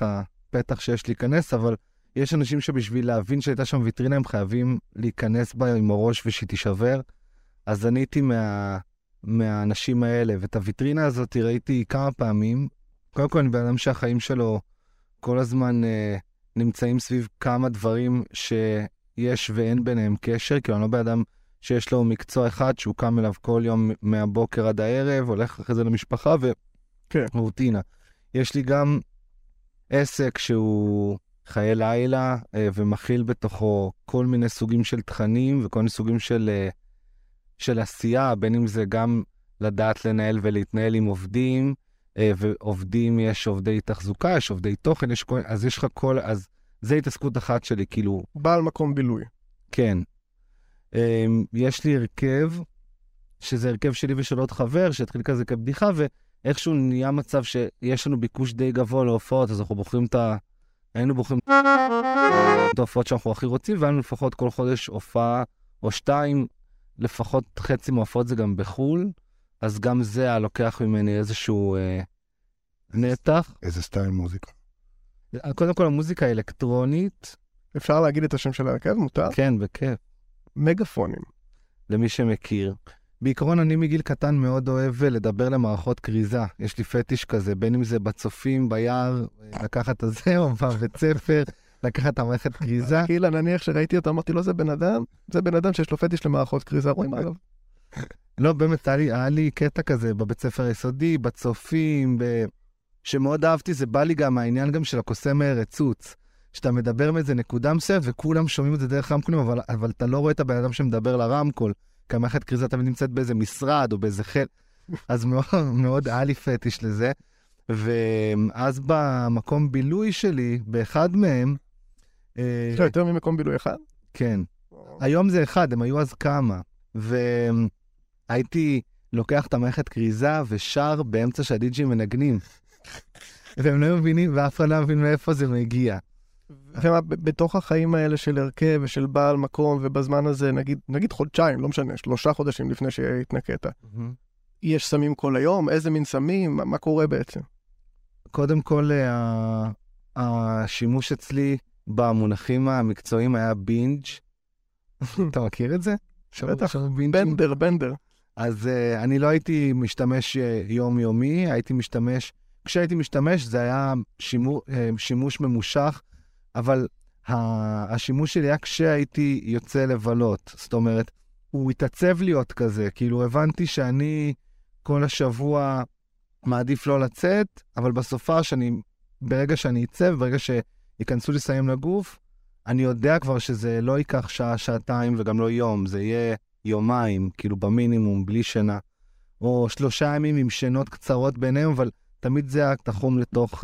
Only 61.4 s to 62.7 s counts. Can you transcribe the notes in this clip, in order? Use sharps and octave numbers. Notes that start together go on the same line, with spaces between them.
C#4
C#4
C4
A#3
C4
C#4
G#4
G#2 F3 F#4
G#4
A#4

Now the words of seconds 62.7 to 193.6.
את ההופעות שאנחנו הכי רוצים, והיה לנו לפחות כל חודש הופעה או שתיים, לפחות חצי מההופעות זה גם בחו"ל, אז גם זה היה לוקח ממני איזשהו אה, נתח. איזה סטייל מוזיקה? קודם כל המוזיקה האלקטרונית. אפשר להגיד את השם של הרכב? מותר? כן, בכיף. מגפונים. למי שמכיר. בעיקרון אני מגיל קטן מאוד אוהב לדבר למערכות כריזה. יש לי פטיש כזה, בין אם זה בצופים, ביער, לקחת את הזה או בבית ספר. לקחת את המערכת כריזה. כאילו נניח שראיתי אותו אמרתי לו זה בן אדם זה בן אדם שיש לו פטיש למערכות כריזה רואים עליו. לא באמת היה לי, היה לי קטע כזה בבית ספר היסודי בצופים ב... שמאוד אהבתי זה בא לי גם העניין גם של הקוסם הרצוץ. שאתה מדבר מאיזה נקודה מסוימת וכולם שומעים את זה דרך רמקולים אבל, אבל אתה לא רואה את הבן אדם שמדבר לרמקול. כי המערכת כריזה תמיד נמצאת באיזה משרד או באיזה חל. אז מאוד מאוד היה לי פטיש לזה. ואז במקום בילוי שלי באחד מהם אה, יש לך יותר ממקום בילוי אחד? כן. היום זה אחד, הם היו אז כמה. והייתי לוקח את המערכת כריזה ושר באמצע שהדיג'ים מנגנים. והם לא מבינים, ואף אחד לא מבין מאיפה זה מגיע. ומה, בתוך החיים האלה של הרכב ושל בעל מקום, ובזמן הזה, נגיד, נגיד חודשיים, לא משנה, שלושה חודשים לפני שהתנקית, יש סמים כל היום? איזה מין סמים? מה, מה קורה בעצם? קודם כל, השימוש אצלי במונחים המקצועיים היה בינג'. אתה מכיר את זה? בטח, בנדר, בנדר. אז uh, אני לא הייתי משתמש uh, יומיומי, הייתי משתמש, כשהייתי משתמש זה היה שימו, uh, שימוש ממושך, אבל השימוש שלי היה כשהייתי יוצא לבלות. זאת אומרת, הוא התעצב להיות כזה, כאילו הבנתי שאני כל השבוע מעדיף לא לצאת, אבל בסופה שאני, ברגע שאני אצא, ברגע ש... ייכנסו לי סמים לגוף, אני יודע כבר שזה לא ייקח שעה, שעתיים וגם לא יום, זה יהיה יומיים, כאילו במינימום, בלי שינה. או שלושה ימים עם שינות קצרות ביניהם, אבל תמיד זה היה תחום לתוך